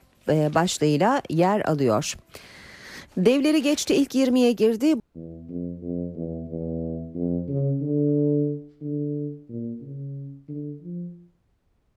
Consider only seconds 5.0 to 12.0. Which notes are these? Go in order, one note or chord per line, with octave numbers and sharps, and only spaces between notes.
E2
F2
F2
E2
E2
F2
C#3
D3
D3
A#2
C#3
D3
F3